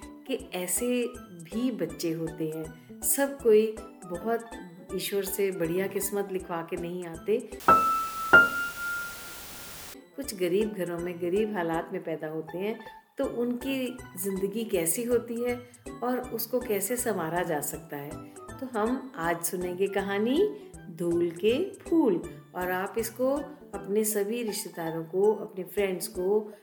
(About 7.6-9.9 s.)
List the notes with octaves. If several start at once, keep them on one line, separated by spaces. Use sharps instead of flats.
E6
F6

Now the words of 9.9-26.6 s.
कुछ गरीब घरों में, गरीब हालात में पैदा होते हैं। तो उनकी ज़िंदगी कैसी होती है और उसको कैसे संवारा जा सकता है? तो हम आज सुनेंगे कहानी धूल के फूल। और आप इसको अपने सभी रिश्तेदारों को, अपने फ्रेंड्स को